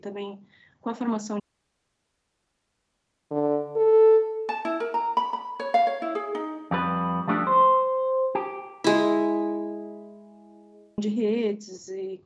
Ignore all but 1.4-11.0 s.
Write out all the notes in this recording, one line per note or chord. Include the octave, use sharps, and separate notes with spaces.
D3
A4
A5
E4
A#4
A#5
B5
B5
C#5
F5
C#5
E4
G#4
D#4
F2 G3 B4
F3 G3 A3 D4 G4
C5
G4
G#3 E4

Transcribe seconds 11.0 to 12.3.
de redes, e